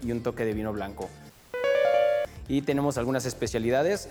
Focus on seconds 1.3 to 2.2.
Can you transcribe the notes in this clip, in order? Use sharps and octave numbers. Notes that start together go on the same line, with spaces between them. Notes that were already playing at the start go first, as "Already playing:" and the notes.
B4
C#5
D5
F5
D5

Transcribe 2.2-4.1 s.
Y tenemos algunas especialidades.